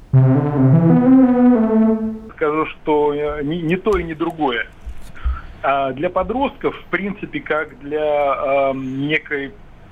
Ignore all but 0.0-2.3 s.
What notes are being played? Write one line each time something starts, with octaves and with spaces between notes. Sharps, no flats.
C3
D3
C3
E3
B3
C4
B3
A3